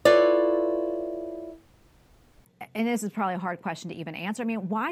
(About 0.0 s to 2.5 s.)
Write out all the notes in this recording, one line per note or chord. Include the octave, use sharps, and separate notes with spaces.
E4 F4 A4 B4 C#5 D5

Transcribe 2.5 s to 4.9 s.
and this is probably a hard question to even answer. I mean, why